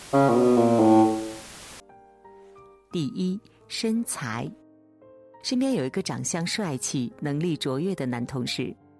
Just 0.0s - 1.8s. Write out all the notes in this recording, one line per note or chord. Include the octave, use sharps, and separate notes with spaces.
C#3
A#2
B2
A#2
A2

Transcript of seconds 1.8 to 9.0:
第一，身材，身边有一个长相帅气、能力卓越的男同事，